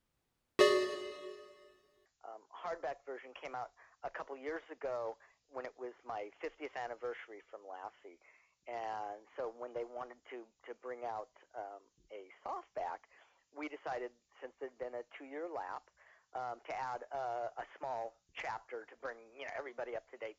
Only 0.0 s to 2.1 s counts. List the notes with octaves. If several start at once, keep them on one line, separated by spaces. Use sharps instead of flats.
F#4 G#4 D5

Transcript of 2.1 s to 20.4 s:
um, hardback version came out a couple years ago when it was my 50th anniversary from Lassie. And so when they wanted to, to bring out um, a softback, we decided, since there'd been a two-year lap, um, to add a, a small chapter to bring you know everybody up to date